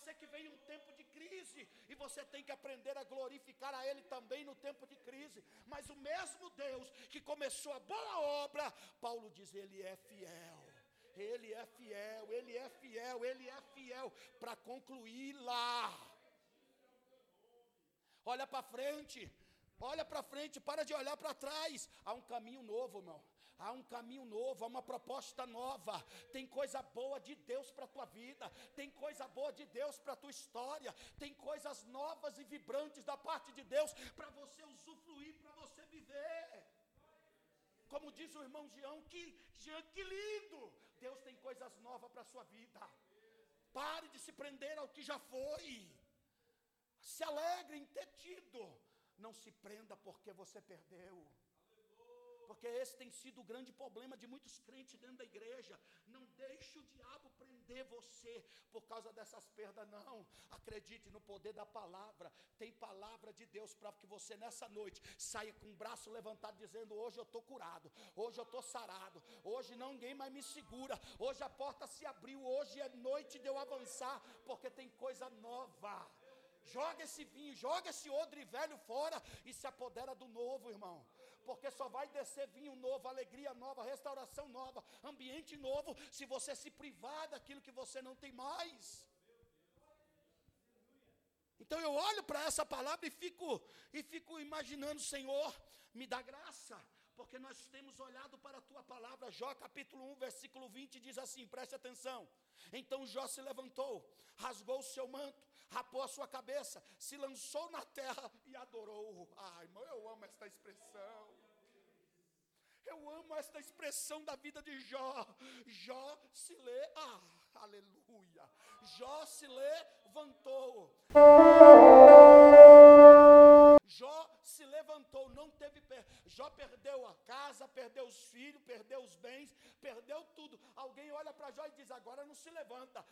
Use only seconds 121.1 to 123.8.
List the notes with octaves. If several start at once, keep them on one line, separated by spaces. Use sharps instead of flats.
D4
E4
D4
A#3
C4
D4
D4
D4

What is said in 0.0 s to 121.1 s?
ser que venha um tempo de crise e você tem que aprender a glorificar a Ele também no tempo de crise. Mas o mesmo Deus que começou a boa obra, Paulo diz: Ele é fiel. Ele é fiel, ele é fiel, ele é fiel para concluir lá. Olha para frente, olha para frente, para de olhar para trás. Há um caminho novo, irmão. Há um caminho novo, há uma proposta nova. Tem coisa boa de Deus para a tua vida, tem coisa boa de Deus para a tua história, tem coisas novas e vibrantes da parte de Deus para você usufruir, para você viver. Como diz o irmão Jean, que, Jean, que lindo! Deus tem coisas novas para a sua vida. Pare de se prender ao que já foi. Se alegre em ter tido. Não se prenda porque você perdeu. Porque esse tem sido o grande problema de muitos crentes dentro da igreja. Não deixe o diabo prender você por causa dessas perdas, não. Acredite no poder da palavra. Tem palavra de Deus para que você nessa noite saia com o braço levantado dizendo: Hoje eu estou curado, hoje eu estou sarado, hoje ninguém mais me segura, hoje a porta se abriu, hoje é noite de eu avançar, porque tem coisa nova. Joga esse vinho, joga esse odre velho fora e se apodera do novo, irmão porque só vai descer vinho novo, alegria nova, restauração nova, ambiente novo, se você se privar daquilo que você não tem mais. Então eu olho para essa palavra e fico e fico imaginando, Senhor, me dá graça, porque nós temos olhado para a tua palavra, Jó capítulo 1, versículo 20 diz assim: preste atenção. Então Jó se levantou, rasgou o seu manto, rapou a sua cabeça, se lançou na terra e adorou. Ai, irmão, eu amo esta expressão. Eu amo esta expressão da vida de Jó. Jó se lê, ah, aleluia. Jó se levantou.